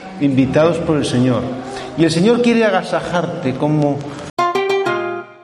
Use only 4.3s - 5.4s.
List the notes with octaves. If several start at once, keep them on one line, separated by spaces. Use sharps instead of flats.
F4 F5
G4 G5
G4 G5
A#2 G#3 F4 F5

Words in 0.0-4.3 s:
invitados por el Señor. Y el Señor quiere agasajarte como,